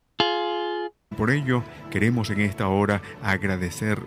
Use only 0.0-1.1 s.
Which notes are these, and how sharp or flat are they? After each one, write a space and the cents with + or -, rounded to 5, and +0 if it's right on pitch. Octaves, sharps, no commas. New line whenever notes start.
F4 +0 G#4 +25